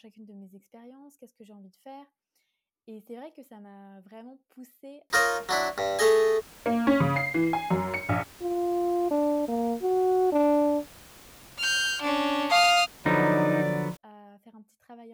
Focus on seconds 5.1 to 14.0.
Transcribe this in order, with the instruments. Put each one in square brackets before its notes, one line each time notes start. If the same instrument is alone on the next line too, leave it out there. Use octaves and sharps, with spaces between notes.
[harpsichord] D#4 F4 A#4 C#5 D#5
F#3 D4 E4
G2
A3 G#4 A4 D#5 G#5
[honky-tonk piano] A#3
C#4
C#3
C7
E3
G#5
F#2
C#7
A#1
[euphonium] F4
D4
A#3
F#4
D4
[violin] F6 G6
C#4 D4
[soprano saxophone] F5 [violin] D#6 F6
[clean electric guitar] D3 F#3 B3 [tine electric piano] F3 [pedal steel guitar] D#4 [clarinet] D5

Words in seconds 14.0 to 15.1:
à faire un petit travail